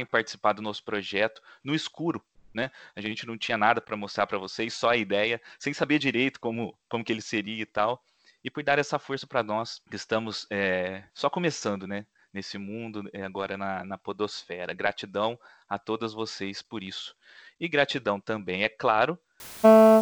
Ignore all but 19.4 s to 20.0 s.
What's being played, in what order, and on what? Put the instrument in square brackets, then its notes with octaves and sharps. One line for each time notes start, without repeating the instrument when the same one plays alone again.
[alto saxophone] A3